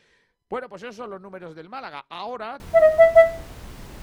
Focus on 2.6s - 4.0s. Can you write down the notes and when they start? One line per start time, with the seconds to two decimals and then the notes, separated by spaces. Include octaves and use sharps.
2.74 E5
2.81 D#5
2.98 E5
3.15 E5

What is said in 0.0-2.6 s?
Bueno, pues esos son los números del Málaga. Ahora